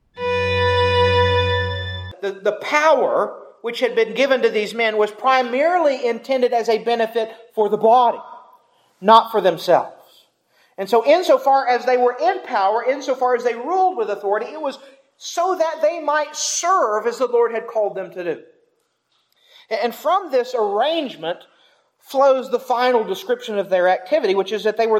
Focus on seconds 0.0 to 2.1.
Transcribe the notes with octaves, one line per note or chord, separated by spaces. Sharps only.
F#2 B4 A6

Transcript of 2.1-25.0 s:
the, the power which had been given to these men was primarily intended as a benefit for the body, not for themselves. And so, insofar as they were in power, insofar as they ruled with authority, it was so that they might serve as the Lord had called them to do. And from this arrangement flows the final description of their activity, which is that they were